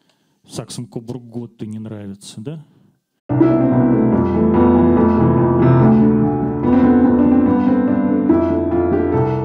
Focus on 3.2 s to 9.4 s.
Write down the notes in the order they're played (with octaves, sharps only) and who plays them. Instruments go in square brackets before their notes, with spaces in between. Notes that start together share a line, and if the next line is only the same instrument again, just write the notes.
[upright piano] C2 D4
E4
B2 D4
C4
C2 B3
B2 A3
F2 G3
E3 A3
F2 B3
E3
F2 A3
C3 E3
F2
C3 E3
D2 A3
D3
D2
D3
F2 B3
C4
D3 B3
F2 C4
D4
D3
C4
G2 B3
D3 C4
G2 D4
D3
F2 E4
D3
F2 F4
D3 G4
C2 A4